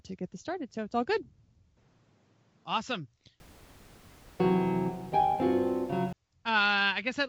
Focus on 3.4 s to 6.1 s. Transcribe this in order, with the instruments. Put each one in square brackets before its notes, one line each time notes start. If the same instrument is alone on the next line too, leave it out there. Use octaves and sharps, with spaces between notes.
[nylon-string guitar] F2 C3 E3 F#3 F#4
D#2 D#5 G5 G#5
G2 C4 F4 F#4
C#3 F#3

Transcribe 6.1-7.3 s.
Uh, I guess that